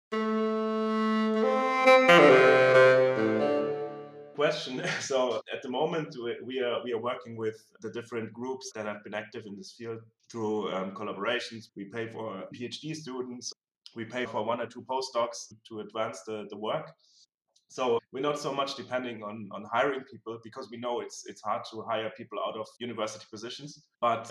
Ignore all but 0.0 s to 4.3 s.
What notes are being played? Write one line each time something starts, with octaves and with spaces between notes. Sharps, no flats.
A3
A3
C4
C4
F3
D3
C3
C3
A2
D3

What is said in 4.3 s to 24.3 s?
question. So at the moment, we are we are working with the different groups that have been active in this field through um, collaborations. We pay for PhD students. We pay for one or two postdocs to advance the, the work. So we're not so much depending on, on hiring people because we know it's it's hard to hire people out of university positions. But